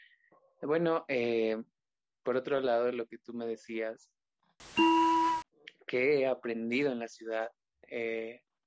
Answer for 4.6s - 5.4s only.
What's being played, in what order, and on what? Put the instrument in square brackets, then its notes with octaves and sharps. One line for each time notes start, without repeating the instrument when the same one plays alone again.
[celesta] E4 F7 [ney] B5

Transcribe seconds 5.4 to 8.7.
que he aprendido en la ciudad, eh,